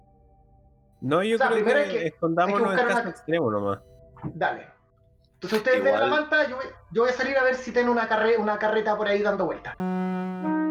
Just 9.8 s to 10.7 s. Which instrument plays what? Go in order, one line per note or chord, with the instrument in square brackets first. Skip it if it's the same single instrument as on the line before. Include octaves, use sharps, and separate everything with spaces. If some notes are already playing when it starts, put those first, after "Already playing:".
Already playing: [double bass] F#3
[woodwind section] D#4